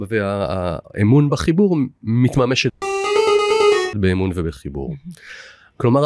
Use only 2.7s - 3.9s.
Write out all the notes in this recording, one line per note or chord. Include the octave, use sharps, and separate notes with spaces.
G4
G#4
A4
G#4
G#4
A4
G#4
F#4